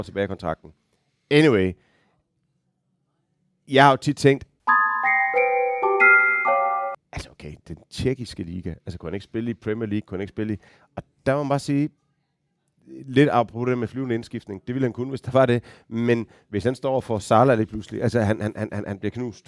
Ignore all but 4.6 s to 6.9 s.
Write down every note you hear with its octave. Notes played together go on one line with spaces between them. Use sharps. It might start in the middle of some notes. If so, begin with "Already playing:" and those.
A5 B5 C6 D#6 G#6 A6
G5 A#6 C7 C#7
B4 C5 G5 C#7 D7
F#4 G4 G5 A5 D6
E6 F6 B6 C7 D#7
C#5 F5 G5 A5 D6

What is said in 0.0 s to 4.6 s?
tilbage i kontrakten. Anyway. Jeg har jo tit tænkt,